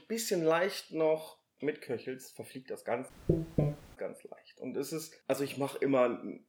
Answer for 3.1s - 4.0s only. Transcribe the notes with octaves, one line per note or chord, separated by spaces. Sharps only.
E3
D3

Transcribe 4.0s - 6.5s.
ganz leicht. Und es ist, also ich mache immer